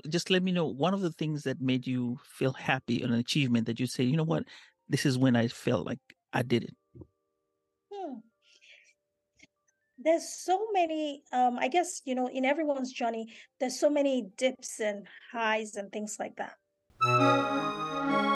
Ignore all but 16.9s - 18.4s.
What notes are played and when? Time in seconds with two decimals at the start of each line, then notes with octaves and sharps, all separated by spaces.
17.01 B2 E6
17.19 C#4 D#6
17.37 G#3
17.55 D#3
17.73 D#3
17.90 C#4
18.08 G#3 C#6